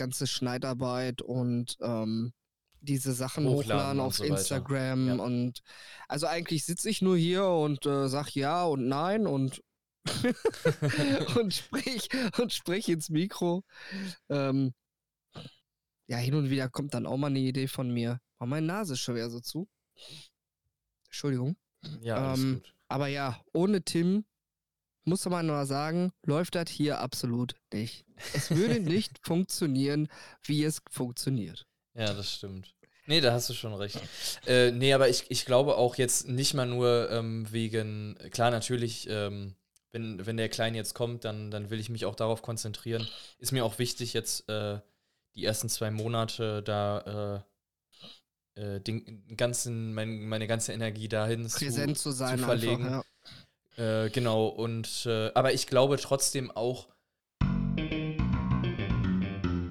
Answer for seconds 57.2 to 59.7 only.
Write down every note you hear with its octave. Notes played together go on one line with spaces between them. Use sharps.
F#1
D#3
D#3
B1
B1
B1
F3
G2
A#1
F#2
G2
F2